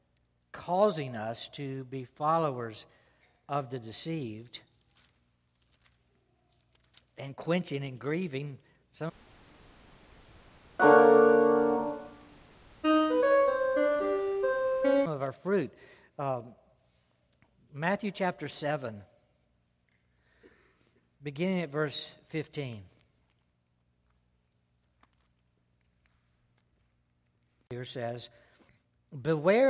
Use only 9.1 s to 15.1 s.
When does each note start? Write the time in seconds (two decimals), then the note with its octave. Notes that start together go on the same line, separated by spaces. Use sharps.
10.79 D3 A#3 C#5 F#5
12.84 D#4
13.10 B4
13.23 C#5
13.48 C5
13.76 D4
14.00 G4
14.43 C5
14.84 C#4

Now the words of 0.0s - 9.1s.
causing us to be followers of the deceived and quenching and grieving some